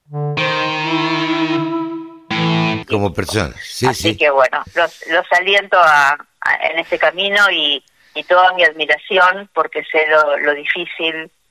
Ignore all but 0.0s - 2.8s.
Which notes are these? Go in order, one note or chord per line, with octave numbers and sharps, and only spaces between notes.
D3
D#3 C5
E4
A2 E3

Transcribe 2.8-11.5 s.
Y como personas, sí, Así que bueno, los, los aliento a, en ese camino y, y, toda mi admiración porque sé lo, lo difícil